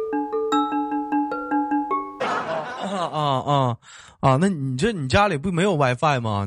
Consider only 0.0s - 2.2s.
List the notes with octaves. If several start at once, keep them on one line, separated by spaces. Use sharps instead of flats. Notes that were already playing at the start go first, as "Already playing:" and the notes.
Already playing: A4
D4
A4
D4 E6
D4
D4
D4
B4
D4
D4
G4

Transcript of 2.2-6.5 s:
啊啊啊啊！那你这你家里不没有 WiFi 吗？